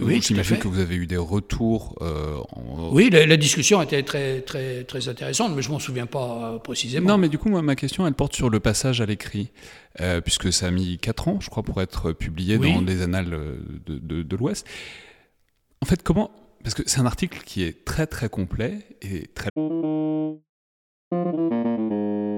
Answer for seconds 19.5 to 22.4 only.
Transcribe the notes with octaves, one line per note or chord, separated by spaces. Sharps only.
D#3
E3
D#3
F3
F3
D#3
E3
A#2
A#2
A2
G#2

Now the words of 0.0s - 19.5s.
Oui, J'imagine que vous avez eu des retours. Euh, oui, la, discussion était très, très, très intéressante, mais je m'en souviens pas euh, précisément. Non, mais du coup, moi, ma question, elle porte sur le passage à l'écrit, puisque ça a mis 4 ans, je crois, pour être publié dans les annales de, de, de l'Ouest. En fait, comment parce que c'est un article qui est très très complet et très